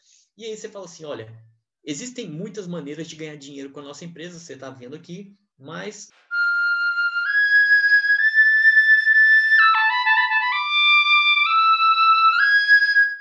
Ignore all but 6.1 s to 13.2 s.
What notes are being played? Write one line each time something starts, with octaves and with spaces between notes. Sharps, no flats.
F6
G#6
A6
A6
E6
A5
B5
A5
B5
A5
B5
D6
E6
F6
G#6